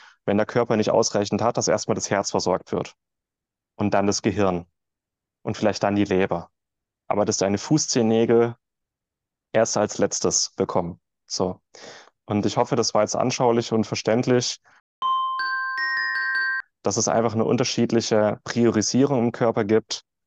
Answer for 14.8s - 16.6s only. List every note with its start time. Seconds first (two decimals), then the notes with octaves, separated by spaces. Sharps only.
15.02 C6
15.39 G6
15.78 A#6
15.97 A6
16.15 G6
16.35 G6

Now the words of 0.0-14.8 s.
wenn der Körper nicht ausreichend hat, dass erstmal das Herz versorgt wird. Und dann das Gehirn. Und vielleicht dann die Leber. Aber dass deine Fußzehennägel erst als letztes bekommen. So. Und ich hoffe, das war jetzt anschaulich und verständlich,